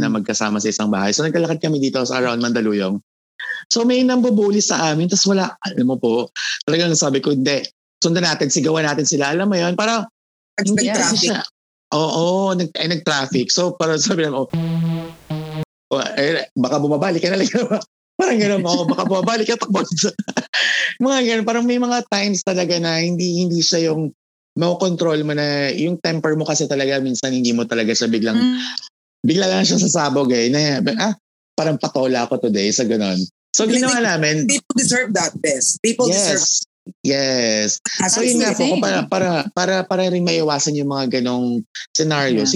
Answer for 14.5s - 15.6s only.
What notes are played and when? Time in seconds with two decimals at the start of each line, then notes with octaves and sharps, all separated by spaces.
14.53 E3
15.30 D#3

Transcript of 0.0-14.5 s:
na magkasama sa isang bahay. So naglalakad kami dito sa around Mandaluyong. So may nambubuli sa amin, tapos wala, alam mo po, talagang sabi ko, hindi, sundan natin, sigawan natin sila. Alam mo yun, para hindi Nag-traffic. kasi siya. Oo, nag, ay, nag-traffic. So parang sabi namin, oh,